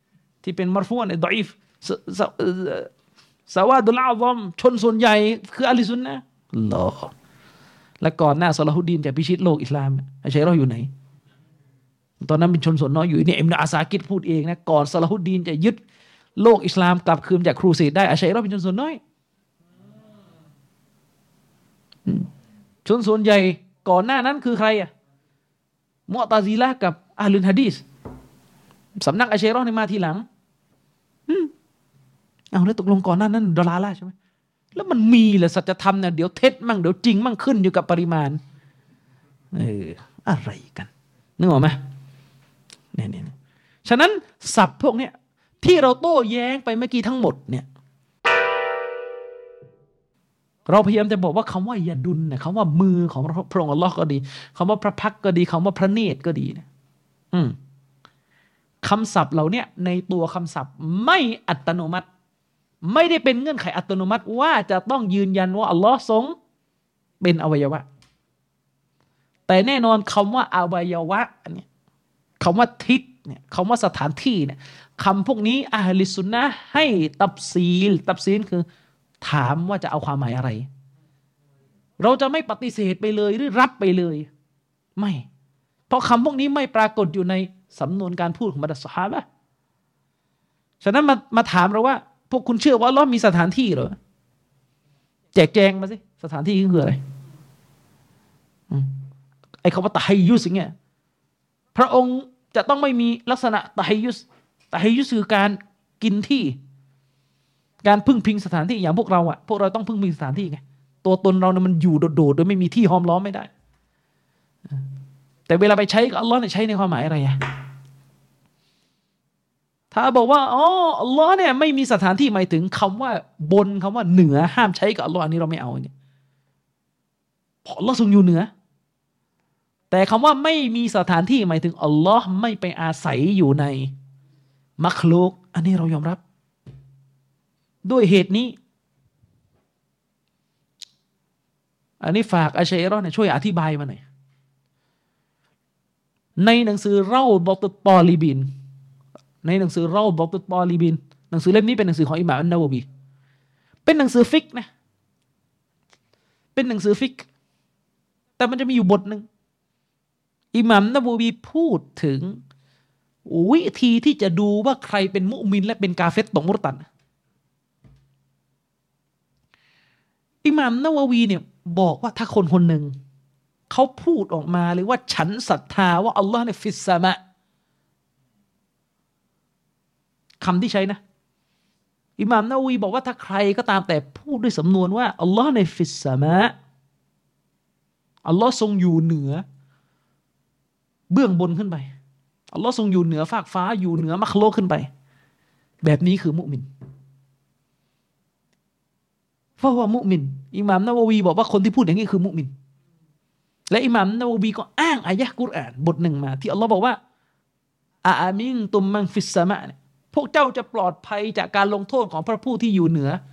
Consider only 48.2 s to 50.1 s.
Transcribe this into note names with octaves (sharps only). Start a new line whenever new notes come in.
G4 A#4 B4 D5 E5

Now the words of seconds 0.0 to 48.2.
ที่เป็นมารฟูนดออีฟสวาดุลอาซอมชนส่วนใหญ่คืออาลิซุนนะหรอและก่อนหน้าซาลาฮุดดีนจะพิชิตโลกอิสลามอาชัยเราอยู่ไหนตอนนั้นเป็นชนส่วนน้อยอยู่นี่เอ็มนาอาซากิดพูดเองนะก่อนซาลาฮุดดีนจะยึดโลกอิสลามกลับคืนจากครูเสดได้อาชัยเราเป็นชนส่วนน้อยชนส่วนใหญ่ก่อนหน้านั้นคือใครอะมอตาซีละกับอาลุนฮะดีสสำนักอาชัยรอนี่มาทีหลังเอาแล้วตกลงก่อนหน้านั้นดอลลาร์ใช่ไหมแล้วมันมีเหรอสัจธรรมเนี่ยเดี๋ยวเท็จมั่งเดี๋ยวจริงมั่งขึ้นอยู่กับปริมาณเอออะไรกันนึกออกไหมเนี่ยเนี่ยฉะนั้นศัพท์พวกเนี้ยที่เราโต้แย้งไปเมื่อกี้ทั้งหมดเนี่ย